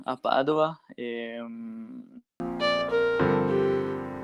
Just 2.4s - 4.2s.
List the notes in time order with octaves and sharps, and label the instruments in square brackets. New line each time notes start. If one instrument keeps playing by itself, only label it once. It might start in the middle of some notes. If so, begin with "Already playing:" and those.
Already playing: [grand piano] A#1 A#2 F3 C4 F4
[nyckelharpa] D5
A#4
[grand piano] G2 D3 F3 C4
[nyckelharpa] G4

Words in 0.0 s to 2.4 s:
a Padova, e, um,